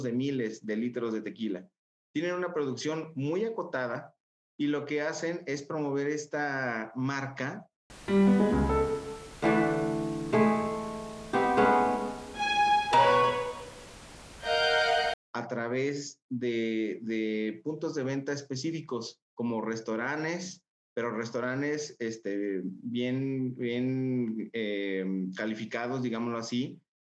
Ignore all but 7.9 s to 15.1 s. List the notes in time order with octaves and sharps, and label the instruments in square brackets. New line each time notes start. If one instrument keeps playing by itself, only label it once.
[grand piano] G3
B3
G#3
C#2
A4
[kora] D3 E3 A3 D5
G#3 A3 G#4
B3 C4 D#4 G4
G#3 A3 B3 C#4
[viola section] G#5
[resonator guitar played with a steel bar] B2 A#5 [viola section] B4 C#5
[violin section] A#4 D#5 F5 F#5 G6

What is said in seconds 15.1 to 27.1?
a través de, puntos de venta específicos como restaurantes, pero restaurantes este, bien, bien eh, calificados, digámoslo así,